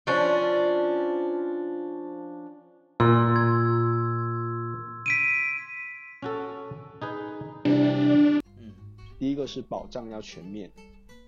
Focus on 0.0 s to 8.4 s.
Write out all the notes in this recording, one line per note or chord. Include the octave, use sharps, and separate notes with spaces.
F3 C#4 D4
A#2 C6 E6
G#6
B6 D7 D#7
C#4 F#4 A4
D#4 G#4 B4
C3 E3 G3 D4